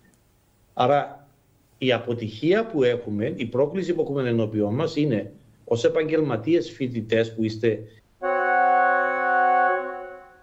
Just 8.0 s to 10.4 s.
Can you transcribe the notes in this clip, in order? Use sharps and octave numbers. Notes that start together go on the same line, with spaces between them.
C4 F#4 C#5 F#5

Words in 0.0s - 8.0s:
Άρα η αποτυχία που έχουμε, η πρόκληση που έχουμε ενώπιόν μας είναι ως επαγγελματίες φοιτητές που είστε